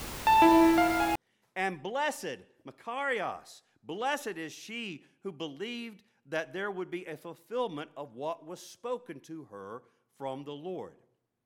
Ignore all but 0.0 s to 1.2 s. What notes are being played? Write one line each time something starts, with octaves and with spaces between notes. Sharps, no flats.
A5
E4
F5
G#5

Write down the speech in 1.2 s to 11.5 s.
And blessed, Makarios, blessed is she who believed that there would be a fulfillment of what was spoken to her from the Lord.